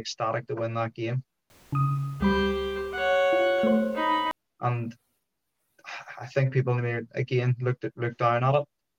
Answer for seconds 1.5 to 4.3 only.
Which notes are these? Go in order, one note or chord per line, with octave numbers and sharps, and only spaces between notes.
C#3 D#6
C#2 G3 G4 C5 B5
C#5 F#5
F4
A3 C5
D#4 B5